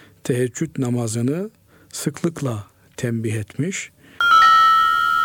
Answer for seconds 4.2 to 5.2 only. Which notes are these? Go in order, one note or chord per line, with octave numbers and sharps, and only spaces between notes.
F6
E6
A#6